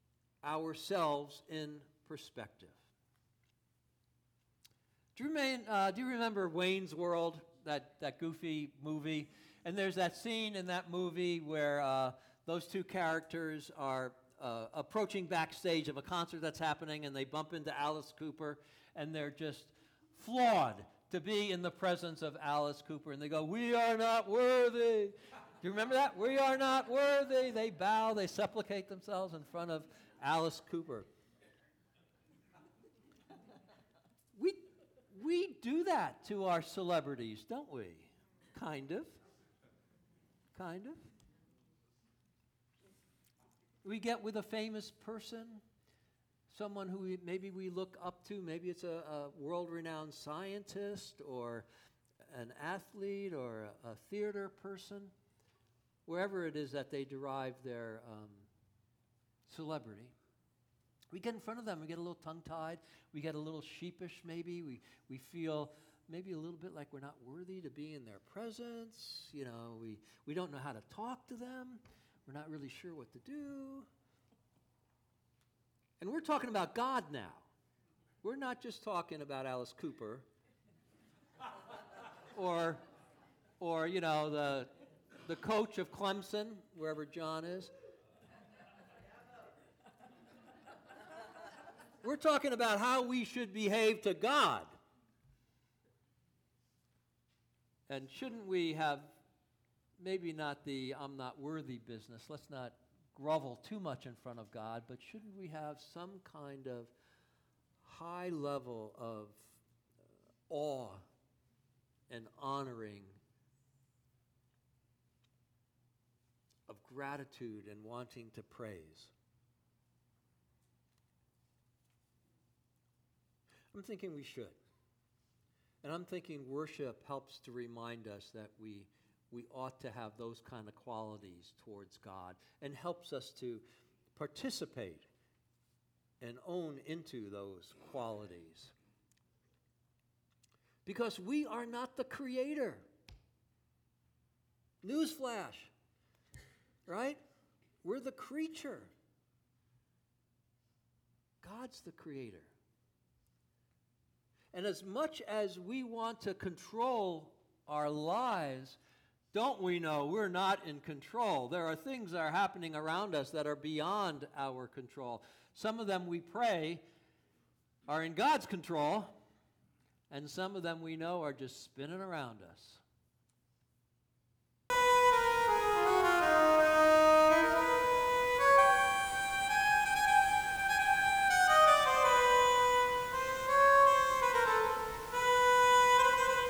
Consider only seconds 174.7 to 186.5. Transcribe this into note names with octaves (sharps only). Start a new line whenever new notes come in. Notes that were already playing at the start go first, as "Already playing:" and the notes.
Already playing: B4
A#4
G#4
F4
F#4
F4
D#4
D#4
E4
A#4
B4
C#5
G5
G#5
G5
G#5
G5
G5
G#5
G5
F#5
D#5
D5
C5
B4
C5
C#5
C5
B4
A#4
A4
B4
C5
B4
C5
B4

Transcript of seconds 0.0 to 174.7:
ourselves in perspective. Do you, remain, uh, do you remember Wayne's World? that, that goofy movie. And there's that scene in that movie where uh, those two characters are uh, approaching backstage of a concert that's happening and they bump into Alice Cooper and they're just flawed to be in the presence of Alice Cooper. And they go, We are not worthy. Do you remember that? We are not worthy. They bow, they supplicate themselves in front of Alice Cooper. we we do that to our celebrities, don't we? Kind of. Kind of. We get with a famous person, someone who we, maybe we look up to, maybe it's a, a world renowned scientist or an athlete or a, a, theater person, wherever it is that they derive their um, celebrity. We get in front of them, we get a little tongue tied, we get a little sheepish maybe, we, we feel maybe a little bit like we're not worthy to be in their presence. You know, we, we don't know how to talk to them, we're not really sure what to do. And we're talking about God now. we're not just talking about Alice Cooper or, or you know, the, the coach of Clemson, wherever John is. We're talking about how we should behave to God. And shouldn't we have maybe not the I'm not worthy business? Let's not grovel too much in front of God, but shouldn't we have some kind of high level of uh, awe and honoring of gratitude and wanting to praise? I'm thinking we should. And I'm thinking worship helps to remind us that we, we ought to have those kind of qualities towards God and helps us to participate and own into those qualities. Because we are not the creator. Newsflash, right? We're the creature. God's the creator. And as much as we want to control our lives, don't we know we're not in control? There are things that are happening around us that are beyond our control. Some of them we pray are in God's control, and some of them we know are just spinning around us.